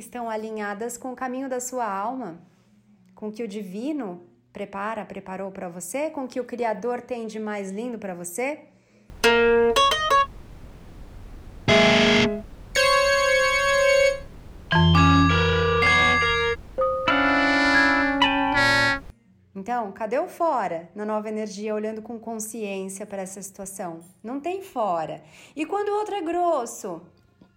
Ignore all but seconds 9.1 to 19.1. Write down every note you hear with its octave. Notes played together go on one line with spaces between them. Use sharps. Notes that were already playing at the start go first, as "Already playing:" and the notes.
A#3
C#5
D#5
C#5
G#3 A#3 G#4 E5
C5 C#5 C#7
F2 E3 C6
C#4 D6 G#6
A#4 B4
B3 C#5 G#6 C7
A#4
C5 D#6
C#4 D4 E4 F5 F#5
G#6
G5 A5 B5 D#7 F#7
A#2 C#4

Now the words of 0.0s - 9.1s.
estão alinhadas com o caminho da sua alma, com o que o divino prepara, preparou para você, com o que o Criador tem de mais lindo para você.